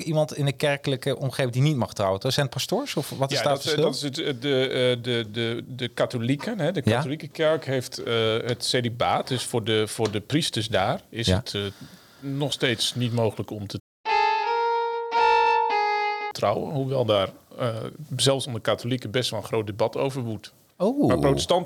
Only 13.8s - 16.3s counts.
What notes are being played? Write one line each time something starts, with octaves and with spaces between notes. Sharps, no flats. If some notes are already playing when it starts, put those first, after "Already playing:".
G#4 A4
A#4
A#4 A5
G#4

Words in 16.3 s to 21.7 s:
trouwen. Hoewel daar eh, zelfs onder katholieken best wel een groot debat over woedt. Oh, Maar protestanten